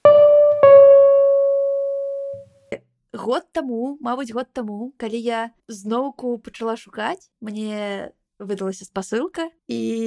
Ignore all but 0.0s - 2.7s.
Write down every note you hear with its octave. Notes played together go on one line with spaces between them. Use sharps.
D5
C#5